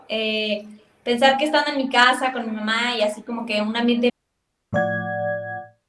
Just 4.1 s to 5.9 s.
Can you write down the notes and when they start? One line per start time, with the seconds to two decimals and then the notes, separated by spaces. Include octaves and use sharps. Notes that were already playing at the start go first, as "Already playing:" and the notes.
4.73 A2 F3 D5 F#5 G#6